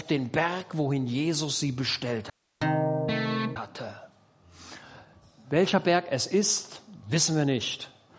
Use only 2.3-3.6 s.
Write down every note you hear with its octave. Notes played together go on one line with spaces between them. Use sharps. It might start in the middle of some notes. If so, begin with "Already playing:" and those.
C3 D#3
A3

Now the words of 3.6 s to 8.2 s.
hatte. Welcher Berg es ist, wissen wir nicht.